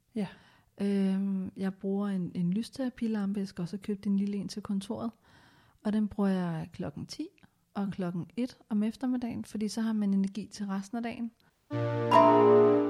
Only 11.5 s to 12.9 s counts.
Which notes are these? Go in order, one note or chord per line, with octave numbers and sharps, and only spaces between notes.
A#2 D4
B3 C4 G#4 E5 A#5 B5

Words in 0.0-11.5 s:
Ja. Øhm, jeg bruger en, en lysterapilampe. Jeg skal også have købt en lille en til kontoret. Og den bruger jeg klokken 10 og klokken 1 om eftermiddagen, fordi så har man energi til resten af dagen.